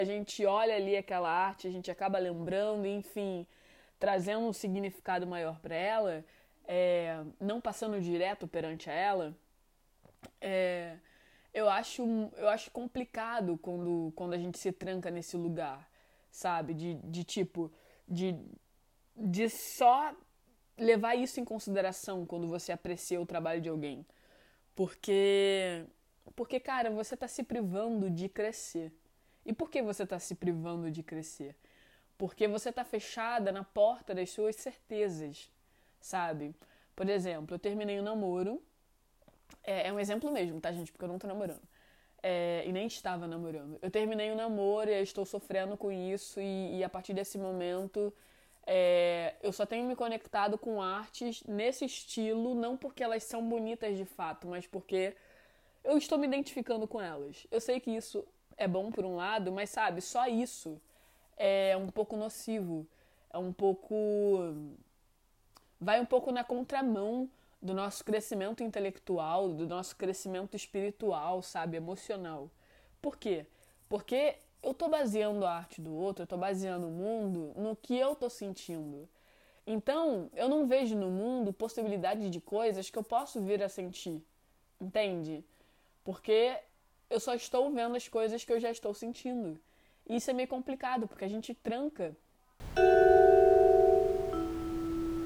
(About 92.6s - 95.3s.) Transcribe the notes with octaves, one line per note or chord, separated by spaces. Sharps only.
F#4 G4 A4 E5 F#5
E4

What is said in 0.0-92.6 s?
gente olha ali aquela arte, a gente acaba lembrando, enfim, trazendo um significado maior para ela, é, não passando direto perante ela, é, eu acho, eu acho complicado quando, quando a gente se tranca nesse lugar, sabe? De, de tipo, de, de só levar isso em consideração quando você aprecia o trabalho de alguém. Porque, porque cara, você está se privando de crescer. E por que você está se privando de crescer? Porque você está fechada na porta das suas certezas, sabe? Por exemplo, eu terminei o um namoro é, é um exemplo mesmo, tá, gente? Porque eu não tô namorando. É, e nem estava namorando. Eu terminei o namoro e estou sofrendo com isso, e, e a partir desse momento é, eu só tenho me conectado com artes nesse estilo, não porque elas são bonitas de fato, mas porque eu estou me identificando com elas. Eu sei que isso é bom por um lado, mas sabe, só isso é um pouco nocivo, é um pouco. vai um pouco na contramão do nosso crescimento intelectual, do nosso crescimento espiritual, sabe, emocional. Por quê? Porque eu tô baseando a arte do outro, eu tô baseando o mundo no que eu tô sentindo. Então, eu não vejo no mundo possibilidade de coisas que eu posso vir a sentir. Entende? Porque eu só estou vendo as coisas que eu já estou sentindo. Isso é meio complicado, porque a gente tranca